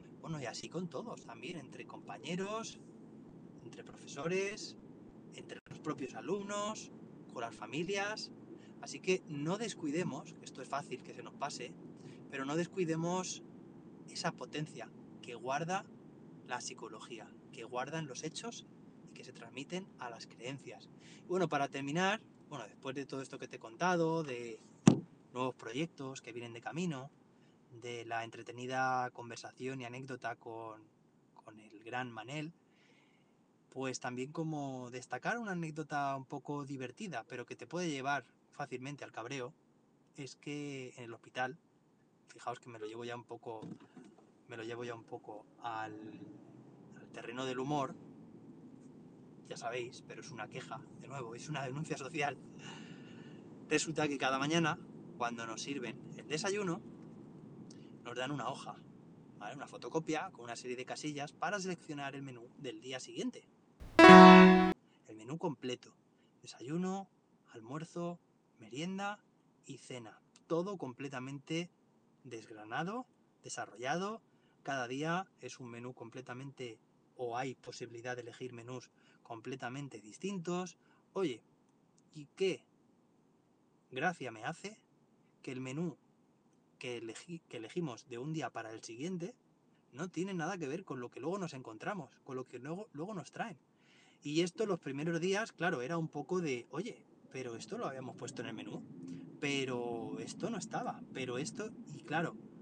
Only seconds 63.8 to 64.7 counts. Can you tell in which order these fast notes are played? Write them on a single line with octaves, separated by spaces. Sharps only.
E4 F#4 F#3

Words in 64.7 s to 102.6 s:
El menú completo. Desayuno, almuerzo, merienda y cena. Todo completamente desgranado, desarrollado. Cada día es un menú completamente o hay posibilidad de elegir menús completamente distintos. Oye, ¿y qué gracia me hace que el menú que, que elegimos de un día para el siguiente no tiene nada que ver con lo que luego nos encontramos, con lo que luego, luego nos traen? Y esto los primeros días, claro, era un poco de, oye, pero esto lo habíamos puesto en el menú, pero esto no estaba, pero esto, y claro,